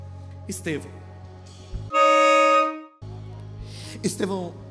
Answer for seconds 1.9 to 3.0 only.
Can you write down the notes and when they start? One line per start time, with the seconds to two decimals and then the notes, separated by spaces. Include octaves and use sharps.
1.93 D#4 C#5 D#6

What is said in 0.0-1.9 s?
Estevão.